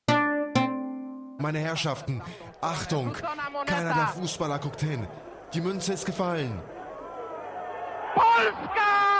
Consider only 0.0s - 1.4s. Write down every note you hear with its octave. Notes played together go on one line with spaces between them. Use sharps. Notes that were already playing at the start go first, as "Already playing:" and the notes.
D4
C4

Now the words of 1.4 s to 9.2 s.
Meine Herrschaften, Achtung! Keiner der Fußballer guckt hin. Die Münze ist gefallen. Polska!